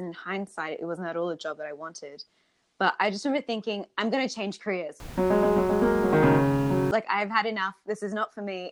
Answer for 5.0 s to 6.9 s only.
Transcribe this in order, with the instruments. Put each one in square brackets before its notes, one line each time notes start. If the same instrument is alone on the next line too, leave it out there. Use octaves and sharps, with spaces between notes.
[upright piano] F#3
G#3
G#3
F#3
G#3
A#3
F#3
D#3
C#3
F#3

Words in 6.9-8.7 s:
Like I've had enough. This is not for me.